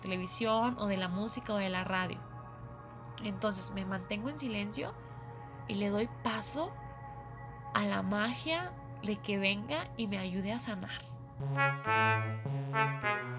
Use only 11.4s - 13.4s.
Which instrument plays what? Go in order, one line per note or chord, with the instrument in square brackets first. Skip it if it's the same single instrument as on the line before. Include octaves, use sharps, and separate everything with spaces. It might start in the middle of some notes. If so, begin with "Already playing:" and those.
Already playing: [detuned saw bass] C#3
[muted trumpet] C#4
[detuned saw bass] A2 [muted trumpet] A3
[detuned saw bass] C#3
[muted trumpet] A3
[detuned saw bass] B2 [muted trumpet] G#3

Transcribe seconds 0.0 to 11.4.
televisión o de la música o de la radio. Entonces me mantengo en silencio y le doy paso a la magia de que venga y me ayude a sanar.